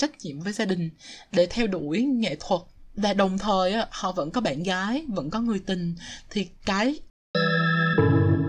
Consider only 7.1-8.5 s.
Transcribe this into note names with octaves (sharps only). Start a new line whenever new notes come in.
E3 G3 E6 G#6 A6
G2 A#2 D3 D#3 C#4 E4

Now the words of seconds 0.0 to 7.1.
trách nhiệm với gia đình để theo đuổi nghệ thuật. Và đồng thời họ vẫn có bạn gái, vẫn có người tình, thì cái